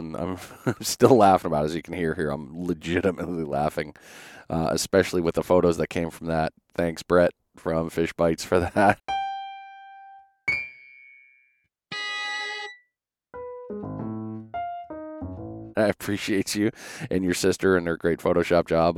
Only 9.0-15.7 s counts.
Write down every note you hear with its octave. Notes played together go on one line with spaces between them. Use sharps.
G5
C#7 D7
G#4 B6
B4
G#3
G#1
A2
F5
D#4
F#2
A1